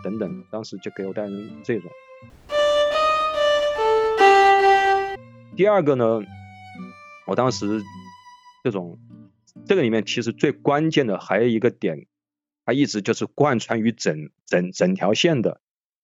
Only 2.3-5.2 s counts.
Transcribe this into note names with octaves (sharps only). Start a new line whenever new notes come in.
D5
D#5
D5
A4
G4
G4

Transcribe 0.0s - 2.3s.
等等，当时就给我带来这种。